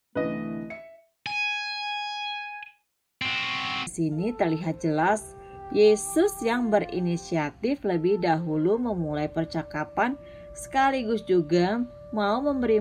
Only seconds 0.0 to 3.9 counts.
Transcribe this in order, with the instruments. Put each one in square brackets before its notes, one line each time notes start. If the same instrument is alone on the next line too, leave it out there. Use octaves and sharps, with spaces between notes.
[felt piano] C2 D3 E3 [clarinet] A3 [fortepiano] B4 D#5
[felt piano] E5 C#7
[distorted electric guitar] G#5
C4 F#4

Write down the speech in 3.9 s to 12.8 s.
sini terlihat jelas Yesus yang berinisiatif lebih dahulu memulai percakapan sekaligus juga mau memberi